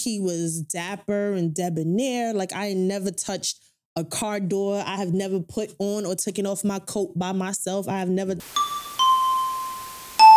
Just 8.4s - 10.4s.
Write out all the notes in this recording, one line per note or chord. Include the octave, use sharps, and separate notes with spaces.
D6
C6
A5